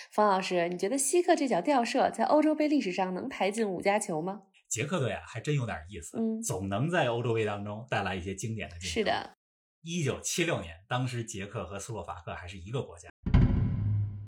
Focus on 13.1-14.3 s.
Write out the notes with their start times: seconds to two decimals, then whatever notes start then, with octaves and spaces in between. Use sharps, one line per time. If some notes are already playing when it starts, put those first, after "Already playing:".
13.26 C#3
13.34 B2
13.41 A2
13.49 F#2
13.57 G#2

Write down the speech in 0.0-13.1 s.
方老师，你觉得希克这脚吊射在欧洲杯历史上能排进五佳球吗？捷克队啊，还真有点意思，嗯，总能在欧洲杯当中带来一些经典的进球。是的。一九七六年，当时捷克和斯洛伐克还是一个国家。